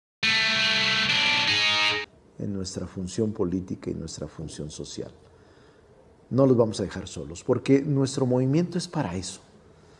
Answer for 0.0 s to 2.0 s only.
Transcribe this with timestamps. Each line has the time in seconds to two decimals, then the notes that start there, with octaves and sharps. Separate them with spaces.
0.23 C2 A3
1.10 B1 D4
1.48 D#4 G#4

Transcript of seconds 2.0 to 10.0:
en nuestra función política y nuestra función social. No los vamos a dejar solos, porque nuestro movimiento es para eso,